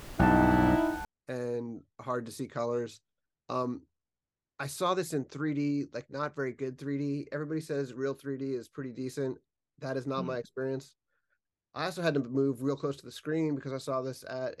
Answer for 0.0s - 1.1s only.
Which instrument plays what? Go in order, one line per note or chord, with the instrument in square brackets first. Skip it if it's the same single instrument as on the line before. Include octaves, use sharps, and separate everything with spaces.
[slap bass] B1 G2 [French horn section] D#4 E4 [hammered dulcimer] F#5 G5 A5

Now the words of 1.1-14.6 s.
and hard to see colors. Um, I saw this in 3D, like not very good 3D. Everybody says real 3D is pretty decent. That is not mm. my experience. I also had to move real close to the screen because I saw this at